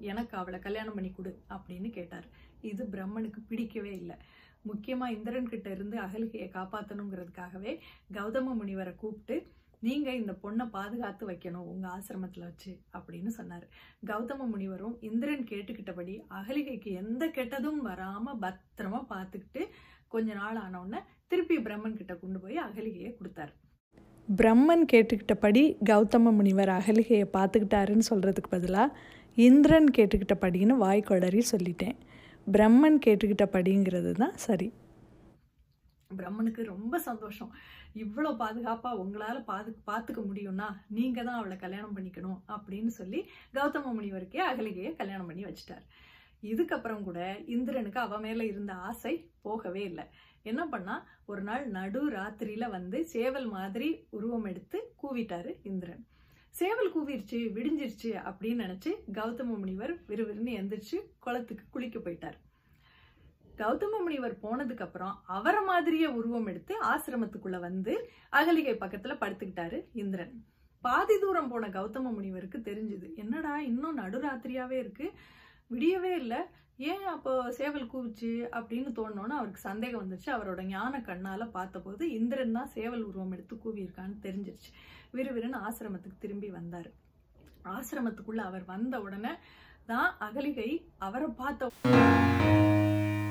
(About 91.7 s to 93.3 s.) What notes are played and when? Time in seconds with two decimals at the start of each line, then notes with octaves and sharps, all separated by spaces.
91.85 B2
91.93 F#2 A#2
92.40 G#2